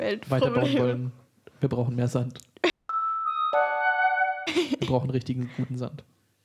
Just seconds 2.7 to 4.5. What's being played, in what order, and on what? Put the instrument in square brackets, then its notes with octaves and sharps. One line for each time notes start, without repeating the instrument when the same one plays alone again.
[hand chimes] E6
[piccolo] D#6
[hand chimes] D5 A5 [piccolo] F#5